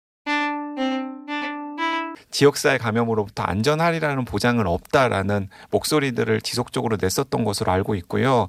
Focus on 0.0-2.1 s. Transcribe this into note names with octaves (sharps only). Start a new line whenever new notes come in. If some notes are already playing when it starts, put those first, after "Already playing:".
D4
C4
D4
E4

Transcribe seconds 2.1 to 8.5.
지역사회 감염으로부터 안전하리라는 보장은 없다라는 목소리들을 지속적으로 냈었던 것으로 알고 있고요.